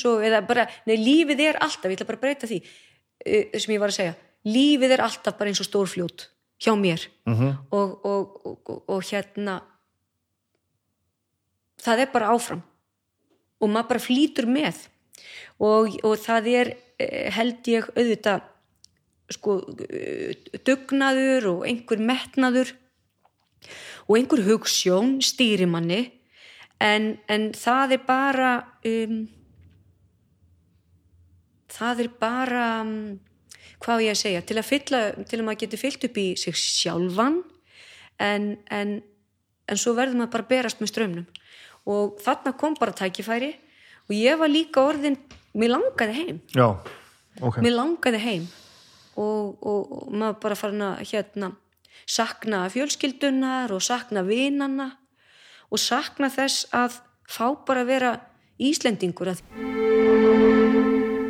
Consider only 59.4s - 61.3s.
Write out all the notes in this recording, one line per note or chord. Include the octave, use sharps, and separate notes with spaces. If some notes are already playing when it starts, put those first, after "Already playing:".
A3 C4 A4